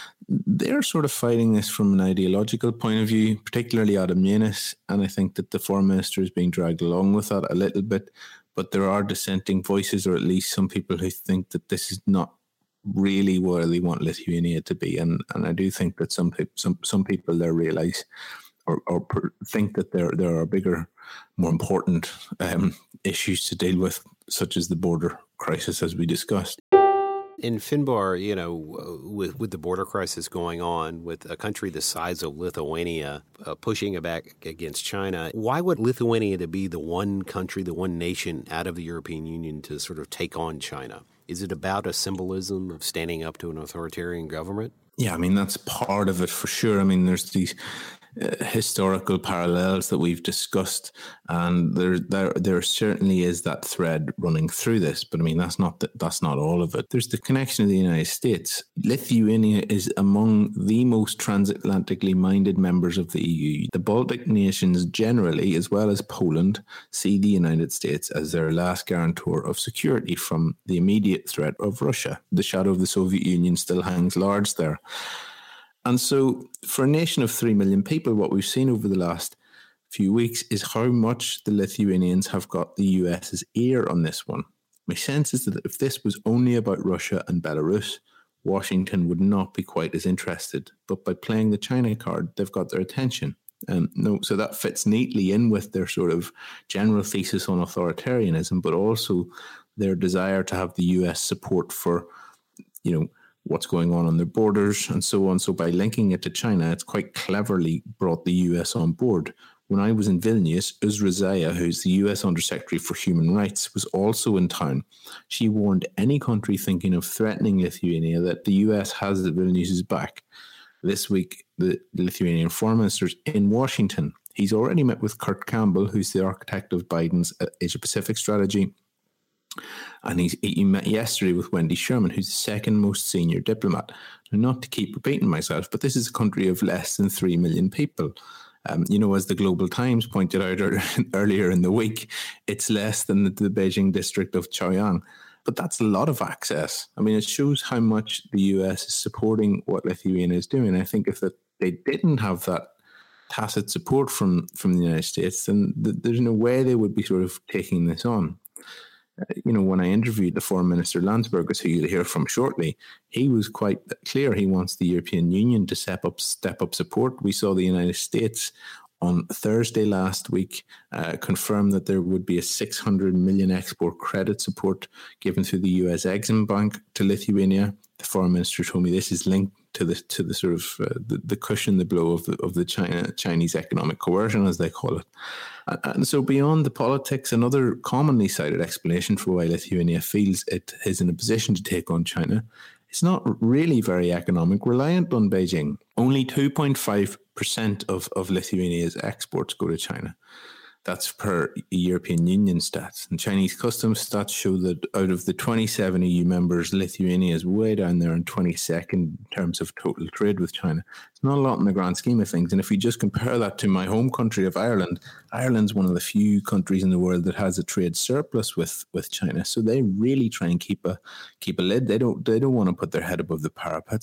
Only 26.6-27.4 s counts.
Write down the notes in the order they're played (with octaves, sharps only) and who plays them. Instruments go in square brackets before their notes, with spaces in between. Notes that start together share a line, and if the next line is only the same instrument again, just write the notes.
[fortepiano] G4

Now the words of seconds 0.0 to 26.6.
They're sort of fighting this from an ideological point of view, particularly Adomėnas. And I think that the foreign minister is being dragged along with that a little bit. But there are dissenting voices, or at least some people who think that this is not really where they want Lithuania to be, and and I do think that some people some some people there realize or, or think that there there are bigger, more important um, issues to deal with, such as the border crisis, as we discussed.